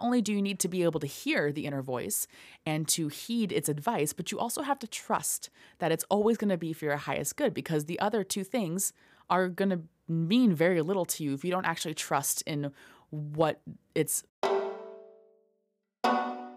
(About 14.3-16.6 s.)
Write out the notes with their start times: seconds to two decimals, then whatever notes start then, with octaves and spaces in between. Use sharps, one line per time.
14.43 G3 A3
16.04 B3 D4 F#4